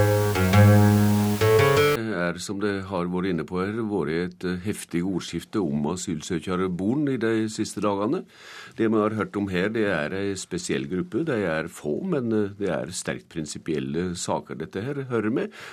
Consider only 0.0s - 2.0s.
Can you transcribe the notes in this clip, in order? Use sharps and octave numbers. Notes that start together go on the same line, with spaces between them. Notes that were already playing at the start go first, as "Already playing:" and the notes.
Already playing: G#2
F#2
G#2
A2
C#3
D3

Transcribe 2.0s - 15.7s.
er som det har vært inne på her, vært et eh, heftig ordskifte om asylsøkerbarn i de siste dagene. Det vi har hørt om her, det er ei spesiell gruppe. De er få, men eh, det er sterkt prinsipielle saker dette her hører med.